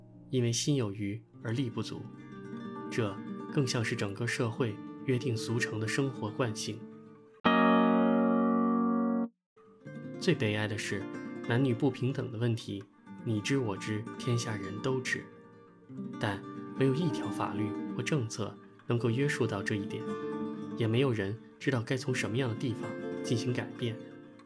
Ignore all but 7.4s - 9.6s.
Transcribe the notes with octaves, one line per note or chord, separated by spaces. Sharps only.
F#3 A#3 C#4 D#5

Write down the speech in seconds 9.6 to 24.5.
最悲哀的是。男女不平等的问题，你知我知，天下人都知，但没有一条法律或政策能够约束到这一点，也没有人知道该从什么样的地方进行改变。